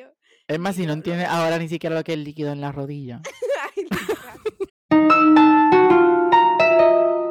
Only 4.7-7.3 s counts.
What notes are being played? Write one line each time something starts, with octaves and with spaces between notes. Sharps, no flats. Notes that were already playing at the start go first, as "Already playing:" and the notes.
D#4
E6
A5
F#4
F4
A#5
E5
D#5